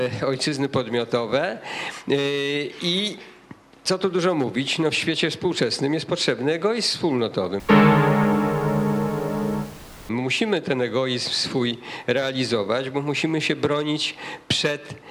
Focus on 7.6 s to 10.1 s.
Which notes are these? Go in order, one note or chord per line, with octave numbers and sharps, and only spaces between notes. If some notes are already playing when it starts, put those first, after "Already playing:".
D3 D#3 G#3 A4 A#4 C#5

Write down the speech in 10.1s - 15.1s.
My musimy ten egoizm swój realizować, bo musimy się bronić przed